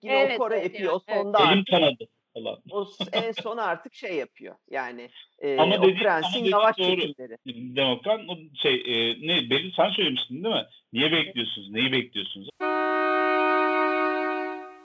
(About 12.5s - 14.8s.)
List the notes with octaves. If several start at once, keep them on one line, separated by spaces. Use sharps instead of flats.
D#4 F#4